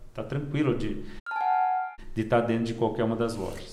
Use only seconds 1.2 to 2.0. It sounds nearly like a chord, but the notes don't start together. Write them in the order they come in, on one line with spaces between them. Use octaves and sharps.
F6 A5 G#5 F#5